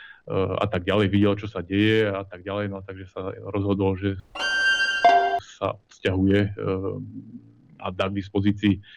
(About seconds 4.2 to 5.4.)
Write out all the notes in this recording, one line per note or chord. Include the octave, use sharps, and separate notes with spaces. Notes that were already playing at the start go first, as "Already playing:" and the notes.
F6 G6
G4 F5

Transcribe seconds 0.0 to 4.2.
a tak ďalej, videl, čo sa deje a tak ďalej, no takže sa rozhodol, že